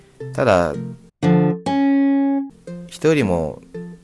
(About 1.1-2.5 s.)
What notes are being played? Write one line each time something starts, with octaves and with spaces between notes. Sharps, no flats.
D3 F3
C#4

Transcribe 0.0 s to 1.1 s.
ただ、